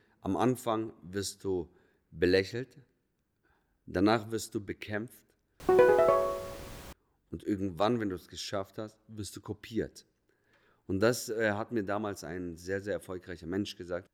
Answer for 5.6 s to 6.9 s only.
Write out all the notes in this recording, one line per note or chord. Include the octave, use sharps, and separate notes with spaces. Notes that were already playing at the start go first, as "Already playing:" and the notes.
F#4
B4
G#4
E5
C#5